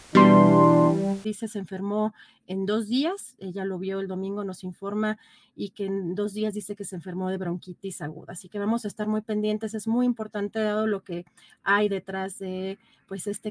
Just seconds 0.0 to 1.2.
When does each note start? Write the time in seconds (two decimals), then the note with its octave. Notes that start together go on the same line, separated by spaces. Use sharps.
0.15 B2 E3 G3 D4 C6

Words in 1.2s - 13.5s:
dice se enfermó en dos días, ella lo vio el domingo, nos informa, y que en dos días dice que se enfermó de bronquitis aguda. Así que vamos a estar muy pendientes, es muy importante dado lo que hay detrás de pues este